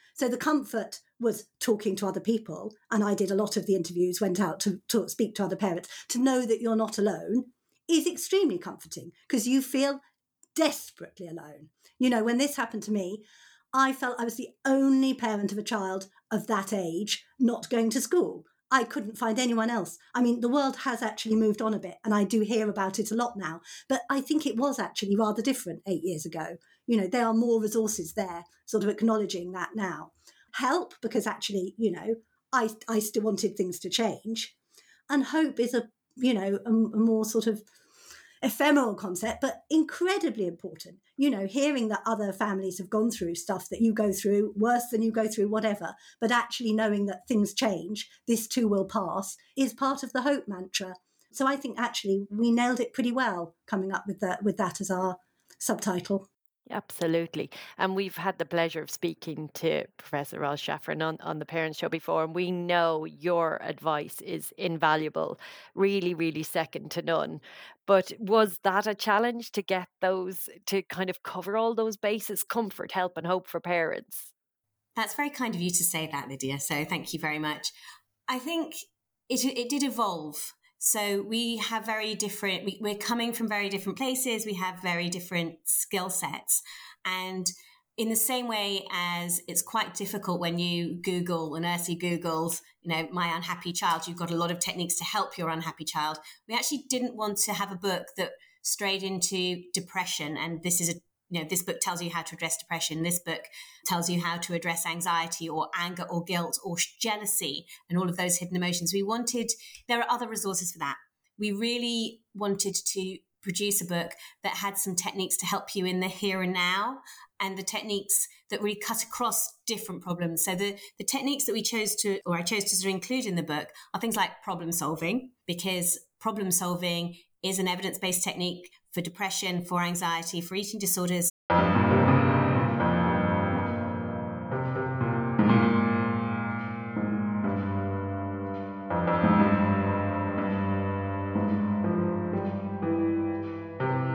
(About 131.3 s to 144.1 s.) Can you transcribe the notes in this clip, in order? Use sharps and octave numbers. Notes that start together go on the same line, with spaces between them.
F2
G2
A#2
C3
C#3
A#2
F2
G2
A#2
C3
C3
A#2
G#2
A#2
G#2
G2
F2
F2
G#2
G2
G2
G#2
F3
G3
E3
C3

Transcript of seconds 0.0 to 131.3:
So the comfort was talking to other people, and I did a lot of the interviews, went out to, to speak to other parents. To know that you're not alone is extremely comforting because you feel desperately alone. You know, when this happened to me, I felt I was the only parent of a child of that age not going to school. I couldn't find anyone else. I mean, the world has actually moved on a bit, and I do hear about it a lot now. But I think it was actually rather different eight years ago. You know, there are more resources there, sort of acknowledging that now. Help, because actually, you know, I, I still wanted things to change. And hope is a, you know, a, a more sort of ephemeral concept, but incredibly important. You know, hearing that other families have gone through stuff that you go through, worse than you go through, whatever, but actually knowing that things change, this too will pass, is part of the hope mantra. So I think actually we nailed it pretty well coming up with that with that as our subtitle. Absolutely. And we've had the pleasure of speaking to Professor Roz Shafran on, on the Parents Show before, and we know your advice is invaluable, really, really second to none. But was that a challenge to get those, to kind of cover all those bases comfort, help, and hope for parents? That's very kind of you to say that, Lydia. So thank you very much. I think it, it did evolve so we have very different, we, we're coming from very different places. We have very different skill sets. And in the same way as it's quite difficult when you Google and Ursi Googles, you know, my unhappy child, you've got a lot of techniques to help your unhappy child. We actually didn't want to have a book that strayed into depression. And this is a you know, this book tells you how to address depression. This book tells you how to address anxiety or anger or guilt or jealousy and all of those hidden emotions. We wanted, there are other resources for that. We really wanted to produce a book that had some techniques to help you in the here and now and the techniques that really cut across different problems. So the, the techniques that we chose to, or I chose to sort of include in the book are things like problem solving, because problem solving is an evidence based technique for depression, for anxiety, for eating disorders.